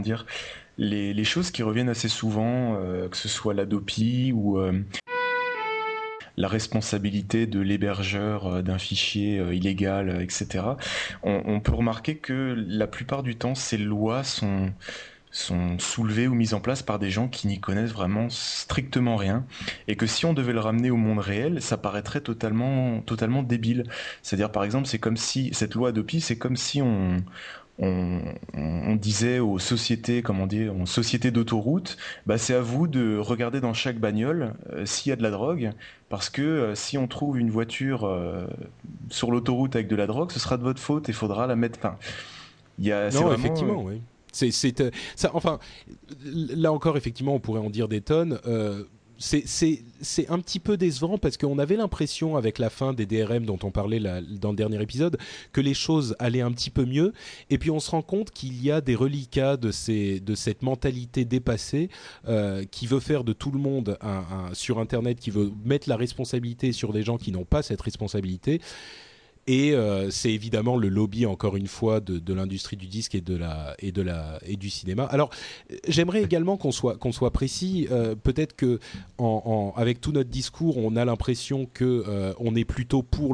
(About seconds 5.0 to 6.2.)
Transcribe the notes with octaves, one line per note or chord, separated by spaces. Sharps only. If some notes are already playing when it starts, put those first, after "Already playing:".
B4
A4